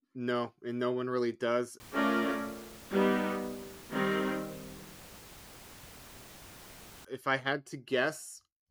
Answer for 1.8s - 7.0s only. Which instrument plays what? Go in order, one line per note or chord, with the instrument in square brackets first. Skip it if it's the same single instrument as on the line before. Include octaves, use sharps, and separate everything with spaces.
[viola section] A3 C#4 F4 A#4 D5
G3 B3 D#4
D#3 G3 C4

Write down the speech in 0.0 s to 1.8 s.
No, and no one really does.